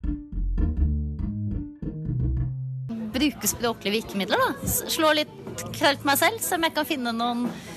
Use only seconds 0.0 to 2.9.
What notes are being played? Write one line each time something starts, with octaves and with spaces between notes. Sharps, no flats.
D4
F1
D#2
D2
G#2
D4
D#3
B2
C2
C3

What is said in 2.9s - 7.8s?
bruke språklige virkemidler. da. Slå litt krøll meg selv, så jeg kan finne noen,